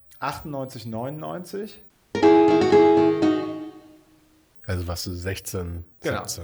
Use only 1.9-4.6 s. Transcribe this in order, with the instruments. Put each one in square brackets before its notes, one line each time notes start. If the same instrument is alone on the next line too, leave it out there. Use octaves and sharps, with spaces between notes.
[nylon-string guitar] A#4
D#3 E4 G#4
D#3 E4
F#4
D#3 E4 G#4
D#3
D#3 D#4 F#4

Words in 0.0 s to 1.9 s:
98, 99.